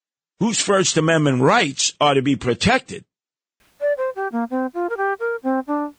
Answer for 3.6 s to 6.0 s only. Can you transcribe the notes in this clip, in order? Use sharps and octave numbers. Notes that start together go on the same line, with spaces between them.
D5
C5
G4
A#3
C4
F4
A#4
G4
A#4
C4
D4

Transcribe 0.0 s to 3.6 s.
whose First Amendment rights are to be protected?